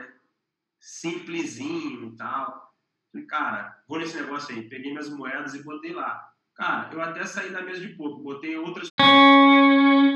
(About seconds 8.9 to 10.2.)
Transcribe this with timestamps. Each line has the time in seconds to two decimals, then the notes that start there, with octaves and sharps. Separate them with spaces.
8.99 C#4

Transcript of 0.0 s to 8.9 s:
né? Simplesinho e tal. Falei, cara, vou nesse negócio aí. Peguei minhas moedas e botei lá. Cara, eu até saí da mesa de poker, botei outras